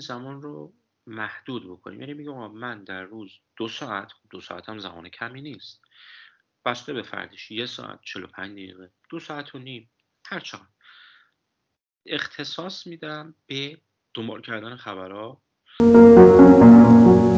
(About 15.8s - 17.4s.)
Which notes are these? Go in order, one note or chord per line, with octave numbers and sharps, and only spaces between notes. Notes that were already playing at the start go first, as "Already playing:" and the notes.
Already playing: A#3
A#3
F#3
C#4
A#2
A#2
F#3